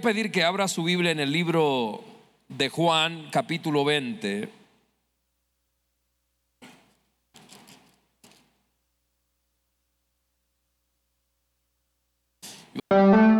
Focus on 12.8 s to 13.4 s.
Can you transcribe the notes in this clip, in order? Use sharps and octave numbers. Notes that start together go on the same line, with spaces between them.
G3
A3